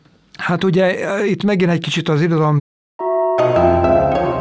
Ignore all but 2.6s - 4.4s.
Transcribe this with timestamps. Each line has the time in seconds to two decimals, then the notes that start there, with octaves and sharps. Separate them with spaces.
2.99 F#4 E5 A#5
3.38 B2 D#3 F3 D#4
3.56 F2 E4 F4 G5 A5
3.84 C#2 C4 C5 E5 F5
4.12 F3 D#4 C#5
4.25 C3 C6